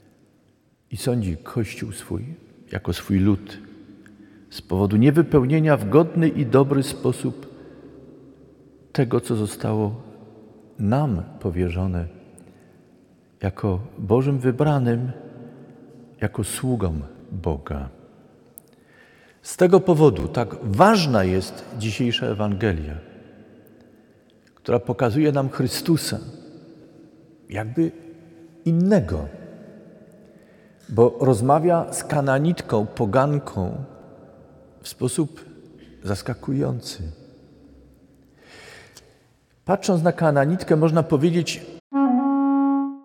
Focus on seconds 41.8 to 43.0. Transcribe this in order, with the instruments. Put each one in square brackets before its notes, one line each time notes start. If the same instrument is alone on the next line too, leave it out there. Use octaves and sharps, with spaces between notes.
[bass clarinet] C#4
B3
C#4